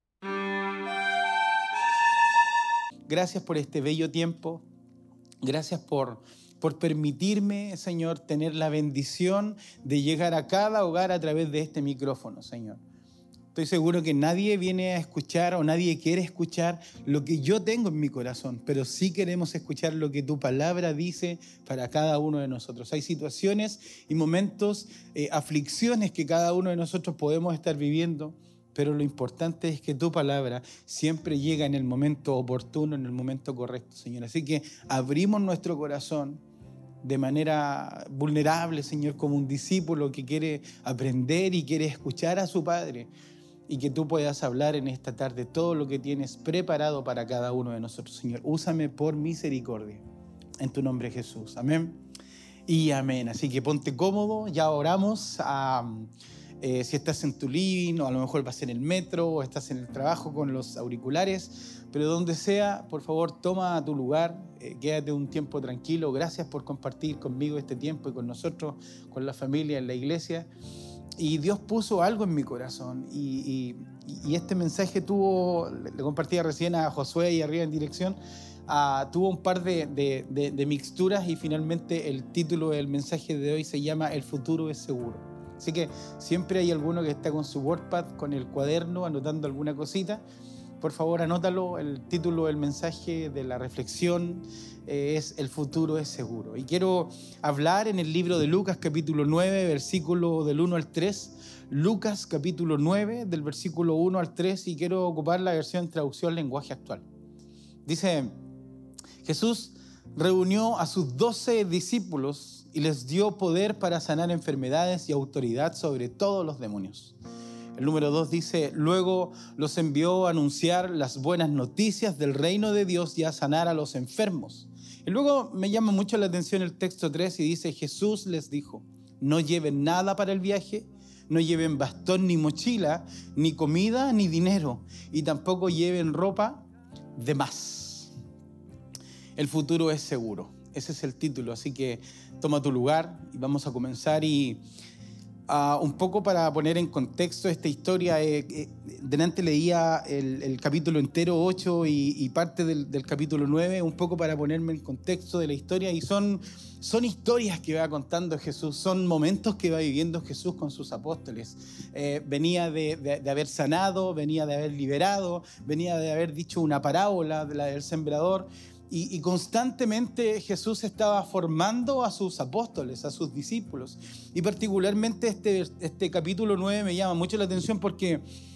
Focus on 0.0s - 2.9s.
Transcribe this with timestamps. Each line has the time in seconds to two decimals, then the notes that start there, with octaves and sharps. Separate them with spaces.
0.22 G3 D4
0.86 F5 G5
1.23 A5
1.74 A5 A#5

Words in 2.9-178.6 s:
gracias por este bello tiempo. Gracias por, por permitirme, Señor, tener la bendición de llegar a cada hogar a través de este micrófono, Señor. Estoy seguro que nadie viene a escuchar o nadie quiere escuchar lo que yo tengo en mi corazón, pero sí queremos escuchar lo que tu palabra dice para cada uno de nosotros. Hay situaciones y momentos, eh, aflicciones que cada uno de nosotros podemos estar viviendo pero lo importante es que tu palabra siempre llega en el momento oportuno, en el momento correcto, Señor. Así que abrimos nuestro corazón de manera vulnerable, Señor, como un discípulo que quiere aprender y quiere escuchar a su Padre. Y que tú puedas hablar en esta tarde todo lo que tienes preparado para cada uno de nosotros, Señor. Úsame por misericordia. En tu nombre, Jesús. Amén. Y amén. Así que ponte cómodo, ya oramos. a eh, si estás en tu living o a lo mejor vas en el metro o estás en el trabajo con los auriculares, pero donde sea, por favor, toma tu lugar, eh, quédate un tiempo tranquilo. Gracias por compartir conmigo este tiempo y con nosotros, con la familia en la iglesia. Y Dios puso algo en mi corazón y, este mensaje tuvo, le compartía recién a Josué y arriba en dirección, ah, tuvo un par de, de mixturas y finalmente el título del mensaje de hoy se llama El futuro es seguro. Así que siempre hay alguno que está con su WordPad, con el cuaderno, anotando alguna cosita. Por favor, anótalo. El título del mensaje de la reflexión eh, es El futuro es seguro. Y quiero hablar en el libro de Lucas capítulo 9, versículo del 1 al 3. Lucas capítulo 9, del versículo 1 al 3, y quiero ocupar la versión traducción lenguaje actual. Dice, Jesús reunió a sus doce discípulos y les dio poder para sanar enfermedades y autoridad sobre todos los demonios. El número 2 dice, luego los envió a anunciar las buenas noticias del reino de Dios y a sanar a los enfermos. Y luego me llama mucho la atención el texto 3 y dice, Jesús les dijo, no lleven nada para el viaje, no lleven bastón ni mochila, ni comida ni dinero, y tampoco lleven ropa de más. El futuro es seguro. Ese es el título, así que toma tu lugar y vamos a comenzar y ah, un poco para poner en contexto esta historia, eh, eh, delante leía el, capítulo entero 8 y, parte del, capítulo 9, un poco para ponerme en contexto de la historia y son, son historias que va contando Jesús, son momentos que va viviendo Jesús con sus apóstoles. Eh, venía de, de, haber sanado, venía de haber liberado, venía de haber dicho una parábola, la del sembrador, y, constantemente Jesús estaba formando a sus apóstoles, a sus discípulos. Y particularmente este, este capítulo 9 me llama mucho la atención porque